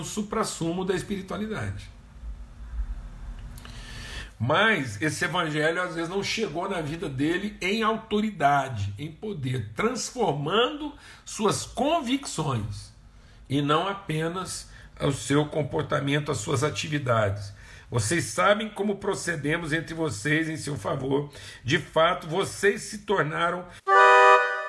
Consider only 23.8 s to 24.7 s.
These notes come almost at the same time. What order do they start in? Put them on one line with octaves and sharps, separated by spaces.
G4 D5 B4 D#5